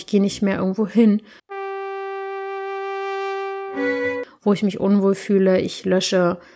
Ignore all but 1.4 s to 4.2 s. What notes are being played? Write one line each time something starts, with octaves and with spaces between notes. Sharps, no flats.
G4
C#4 B4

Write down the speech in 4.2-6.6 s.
wo ich mich unwohl fühle. Ich lösche